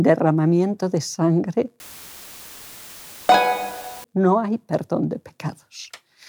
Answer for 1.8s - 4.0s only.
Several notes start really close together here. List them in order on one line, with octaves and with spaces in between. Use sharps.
F#5 B4 G#5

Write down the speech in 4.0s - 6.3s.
no hay perdón de pecados.